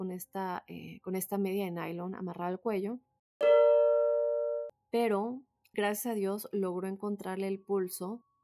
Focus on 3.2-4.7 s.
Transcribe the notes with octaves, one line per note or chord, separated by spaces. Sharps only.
A#4 D5